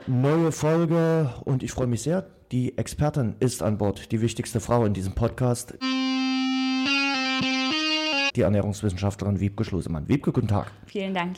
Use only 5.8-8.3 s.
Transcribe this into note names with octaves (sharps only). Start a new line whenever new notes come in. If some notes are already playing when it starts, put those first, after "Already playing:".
Already playing: C4
C#4
C4
C4
D#4
C#4